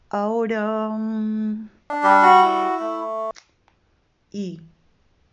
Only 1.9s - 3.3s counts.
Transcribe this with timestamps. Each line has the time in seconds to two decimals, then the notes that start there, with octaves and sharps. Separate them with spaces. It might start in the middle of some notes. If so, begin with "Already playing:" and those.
Already playing: D4
2.03 G3 G4
2.23 F#4
2.42 E4
2.80 A3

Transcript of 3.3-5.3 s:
Y,